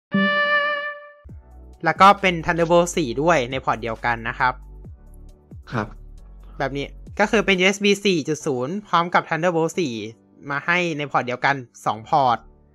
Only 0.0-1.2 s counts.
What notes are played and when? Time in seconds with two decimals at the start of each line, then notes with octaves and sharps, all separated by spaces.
0.14 G3 D5